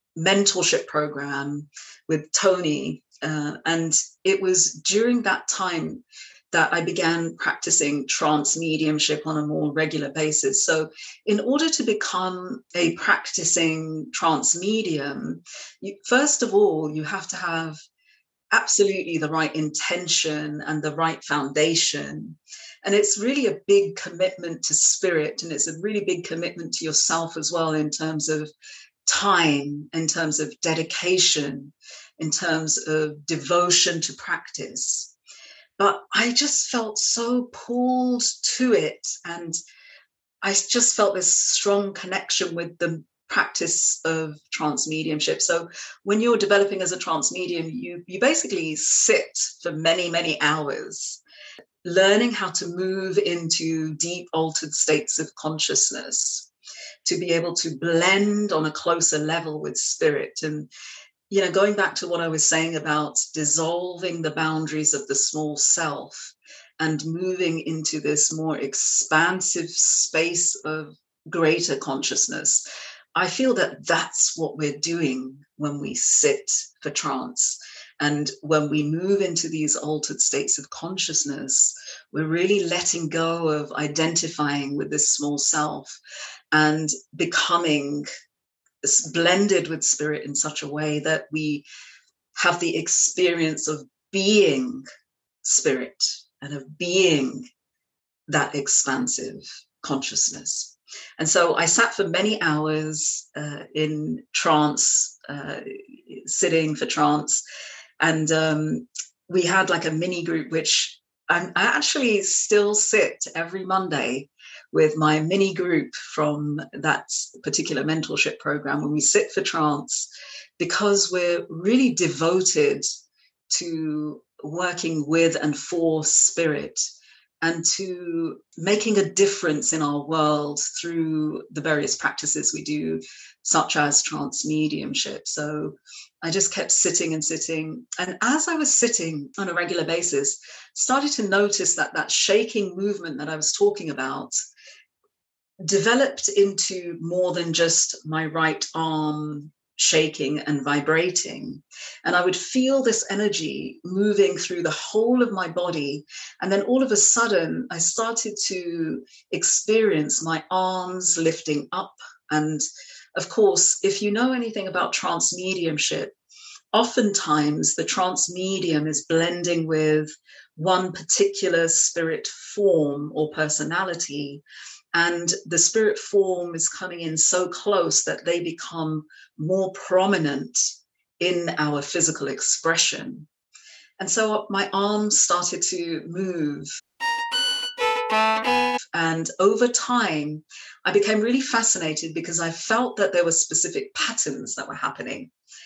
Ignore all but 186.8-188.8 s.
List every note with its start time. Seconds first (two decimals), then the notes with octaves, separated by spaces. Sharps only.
187.01 A#5
187.32 F#6
187.78 A4 B4
188.09 A3
188.44 B3 G#5